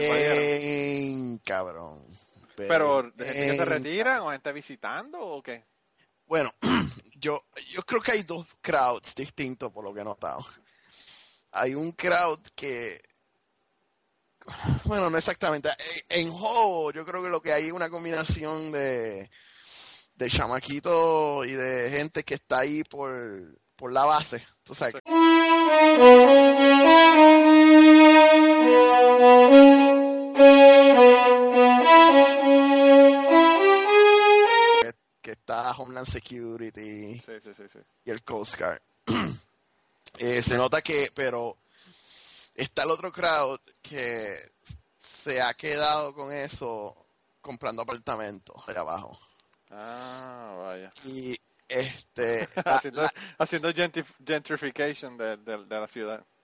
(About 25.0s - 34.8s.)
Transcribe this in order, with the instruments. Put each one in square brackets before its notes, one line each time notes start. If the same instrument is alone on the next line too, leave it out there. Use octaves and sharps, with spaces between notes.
[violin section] E4
D#4
B3
C#4
C#4
E4
D#4
D#4
B3
B3
C#4
C#4
B3
B3
E4
C#4
C#4
E4
G4
G#4
A#4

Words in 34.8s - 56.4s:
que, que está Homeland Security Sí, sí, sí, sí. y el Coast Guard. Eh, se nota que, pero está el otro crowd que se ha quedado con eso comprando apartamentos allá abajo. Ah, vaya. Y este haciendo la- haciendo gentrification de, de- de la ciudad.